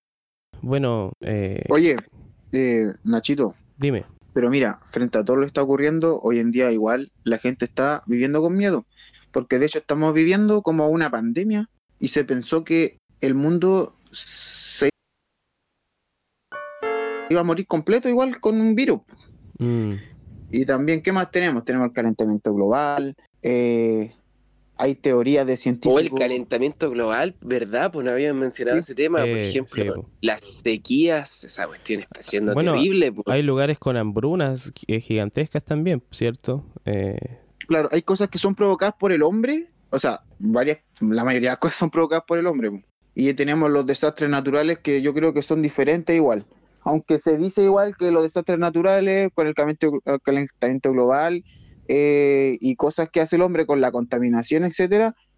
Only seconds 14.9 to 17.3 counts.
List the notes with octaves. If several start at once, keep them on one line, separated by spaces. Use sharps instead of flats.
D5 C#6 F#6
A#3 C#4 A4 F5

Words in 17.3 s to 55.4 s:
iba a morir completo igual con un virus. Mm, Y también, ¿qué más tenemos? Tenemos el calentamiento global, eh, hay teorías de O el científicos. calentamiento global, ¿verdad? Pues no habían mencionado Sí. ese tema, por ejemplo, sí, las sequías, esa cuestión está siendo Bueno, terrible. pues. Hay lugares con hambrunas eh, gigantescas también, ¿cierto? Eh, Claro, hay cosas que son provocadas por el hombre, o sea, varias, la mayoría de las cosas son provocadas por el hombre. Y tenemos los desastres naturales que yo creo que son diferentes igual. Aunque se dice igual que los desastres naturales con el calentamiento, el calentamiento global eh, y cosas que hace el hombre con la contaminación, etcétera,